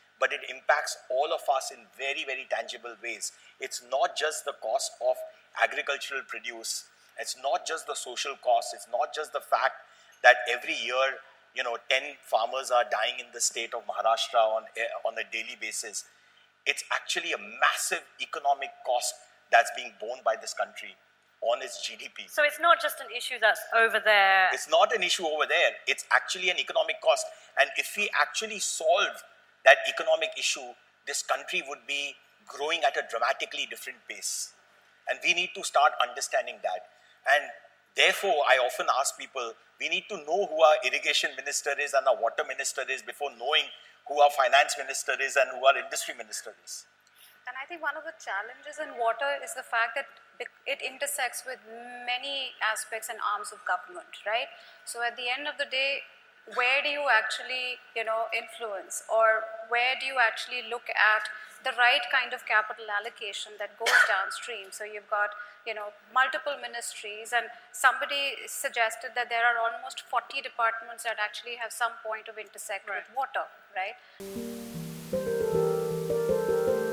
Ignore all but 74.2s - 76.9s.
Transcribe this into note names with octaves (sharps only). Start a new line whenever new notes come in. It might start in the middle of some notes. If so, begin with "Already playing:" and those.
Already playing: G3
A#3
E3
G3 C5
A#4
A4
E3 G4 A#4
E3
A#4 D5
G3 A4 C5
G4 A#4
A3 A4 C5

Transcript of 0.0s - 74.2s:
but it impacts all of us in very, very tangible ways. It's not just the cost of agricultural produce, it's not just the social cost, it's not just the fact that every year you know, 10 farmers are dying in the state of Maharashtra on, eh, on a daily basis. It's actually a massive economic cost that's being borne by this country on its GDP. So it's not just an issue that's over there. It's not an issue over there. It's actually an economic cost. And if we actually solve that economic issue, this country would be growing at a dramatically different pace. And we need to start understanding that. And Therefore, I often ask people, we need to know who our irrigation minister is and our water minister is before knowing who our finance minister is and who our industry minister is. And I think one of the challenges in water is the fact that it intersects with many aspects and arms of government, right? So at the end of the day, where do you actually, you know, influence or where do you actually look at the right kind of capital allocation that goes downstream? So you've got, you know, multiple ministries and somebody suggested that there are almost 40 departments that actually have some point of intersect Right. with water, right?